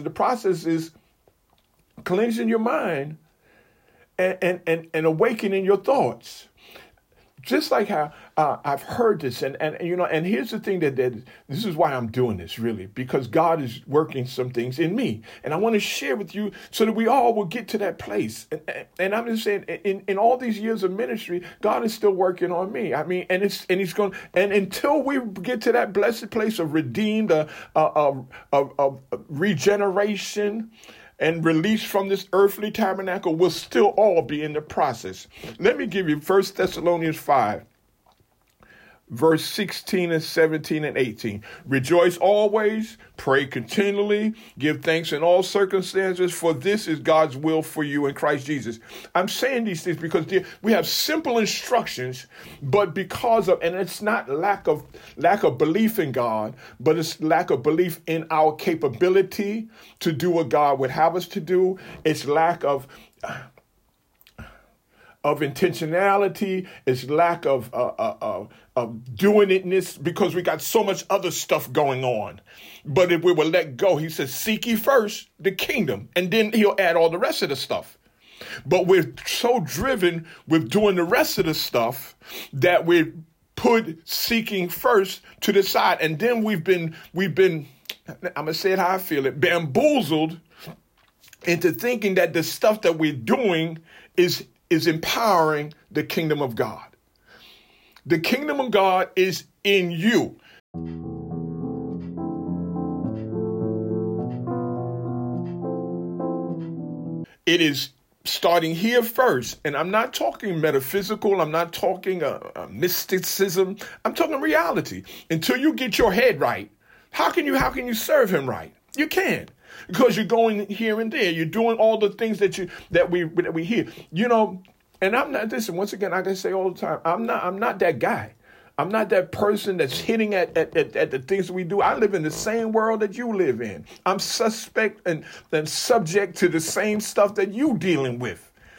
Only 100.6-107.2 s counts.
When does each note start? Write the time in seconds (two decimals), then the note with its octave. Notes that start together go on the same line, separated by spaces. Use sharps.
100.74 E2
101.02 C3 E3 A3 C4
101.31 E2
101.60 C3 E3 A3 C4
101.89 F2
102.17 D3 A3 C4 E4
102.46 F2
102.75 D3 A3 C4 E4
103.04 A2
103.32 F3 A3
103.61 A2
103.90 F3 A3
104.18 B2
104.47 B3 F4
104.76 B2
105.05 B3 F4
105.33 F3
105.62 C4 E4 A4 C5
105.90 F3
106.20 C4 E4 A4 C5
106.48 E3
106.77 B3 D4
107.05 E3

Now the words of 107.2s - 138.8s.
It is starting here first. And I'm not talking metaphysical, I'm not talking uh, uh, mysticism, I'm talking reality. Until you get your head right, how can you how can you serve him right? You can't. Because you're going here and there. You're doing all the things that you that we that we hear. You know, and I'm not this, and once again, I can say all the time, I'm not I'm not that guy. I'm not that person that's hitting at, at, at, at, the things we do. I live in the same world that you live in. I'm suspect and, and subject to the same stuff that you dealing with.